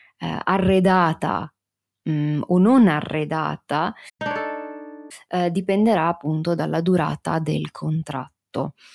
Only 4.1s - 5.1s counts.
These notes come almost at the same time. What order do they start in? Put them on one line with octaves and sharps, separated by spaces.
D#4 D4 C#5 A4